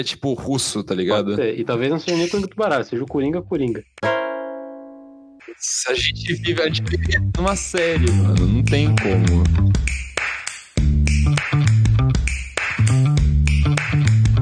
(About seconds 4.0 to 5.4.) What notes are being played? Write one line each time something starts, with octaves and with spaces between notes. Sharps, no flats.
C#4 E4 A#4 C5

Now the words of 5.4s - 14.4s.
Se a gente vive, a gente vive numa série, mano. Não tem como.